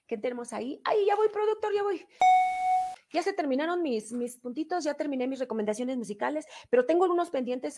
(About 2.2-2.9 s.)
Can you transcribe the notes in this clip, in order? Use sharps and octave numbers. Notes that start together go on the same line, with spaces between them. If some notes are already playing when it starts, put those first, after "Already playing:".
F#5